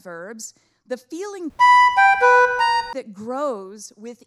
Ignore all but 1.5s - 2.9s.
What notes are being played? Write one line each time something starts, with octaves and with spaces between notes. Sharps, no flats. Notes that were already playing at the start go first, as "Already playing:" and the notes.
B5
G5
B4
A#5